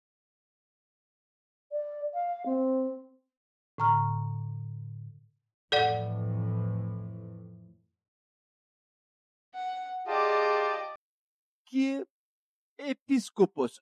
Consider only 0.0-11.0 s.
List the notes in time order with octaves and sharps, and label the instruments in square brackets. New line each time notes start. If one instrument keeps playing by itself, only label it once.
[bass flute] D5
F5
C4
[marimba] A2 D3 A#5 C#6 F6
[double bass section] F2 A2 E3 [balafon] A4 D5 F#5
[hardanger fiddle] F#5
[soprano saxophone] F4 [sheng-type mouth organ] G4 A5 [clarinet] G#4 [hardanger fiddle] D5 D#5